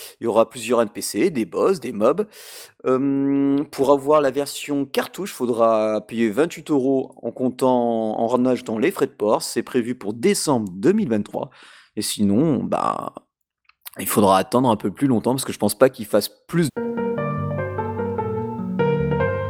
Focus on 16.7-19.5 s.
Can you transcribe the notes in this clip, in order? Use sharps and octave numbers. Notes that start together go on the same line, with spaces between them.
A#3 A#4
G3 A#4
D3 D5
G2
D5
F#4 C5
A#3 A4
G3 A#4
A#2 A4
A#3
F#3
D3 A#4
D#2
A#4
G2 C5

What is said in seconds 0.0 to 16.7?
Il y aura plusieurs NPC, des boss, des mobs. Euh, pour avoir la version cartouche, faudra payer 28 euros en comptant en ramenage dans les frais de port. C'est prévu pour décembre 2023. Et sinon, bah, il faudra attendre un peu plus longtemps parce que je pense pas qu'ils fassent plus